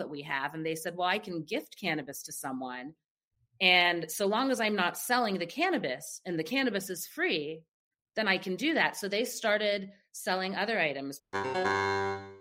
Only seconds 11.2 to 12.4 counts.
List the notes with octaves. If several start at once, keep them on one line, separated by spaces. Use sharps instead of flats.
G2
C3
F#3
G2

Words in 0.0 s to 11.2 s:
that we have. And they said, well, I can gift cannabis to someone. And so long as I'm not selling the cannabis and the cannabis is free, then I can do that. So they started selling other items.